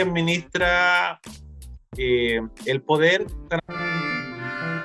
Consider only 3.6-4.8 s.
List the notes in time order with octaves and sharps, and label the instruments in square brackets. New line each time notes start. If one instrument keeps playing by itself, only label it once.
[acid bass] F3 [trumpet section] D4 A4 D5 F5
[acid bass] F3
E3
D3
B3
C3
[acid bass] B2 [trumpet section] G3 D4 F4
[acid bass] C3
E3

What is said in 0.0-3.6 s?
administra eh, el poder, están